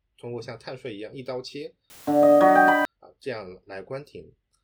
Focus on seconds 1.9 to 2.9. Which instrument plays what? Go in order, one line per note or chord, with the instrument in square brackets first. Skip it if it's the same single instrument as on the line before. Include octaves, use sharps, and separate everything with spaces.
[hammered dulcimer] D3
D#5
F#3
G5
B5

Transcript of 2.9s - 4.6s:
啊这样来关停。